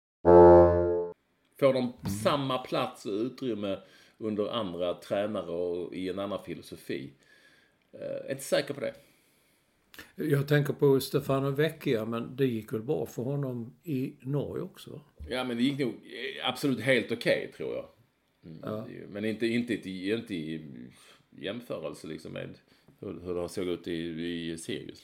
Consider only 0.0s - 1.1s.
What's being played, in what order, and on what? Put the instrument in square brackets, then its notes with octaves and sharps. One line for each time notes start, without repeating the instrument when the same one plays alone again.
[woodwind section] F2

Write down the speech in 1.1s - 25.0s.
Får de mm. samma plats och utrymme under andra tränare och i en annan filosofi? Jag eh, är inte säker på det. Jag tänker på Stefano Vecchia, men det gick väl bra för honom i Norge också? Ja, men det gick nog absolut helt okej, okay, tror jag. Mm. Ja. Men inte, inte, inte i jämförelse liksom med hur, hur det såg ut i, i Sirius.